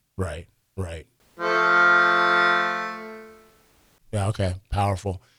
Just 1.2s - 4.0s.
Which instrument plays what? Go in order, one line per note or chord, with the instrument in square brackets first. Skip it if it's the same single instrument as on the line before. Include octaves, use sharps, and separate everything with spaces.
[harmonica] F3 A3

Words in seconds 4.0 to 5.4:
Yeah, okay. Powerful.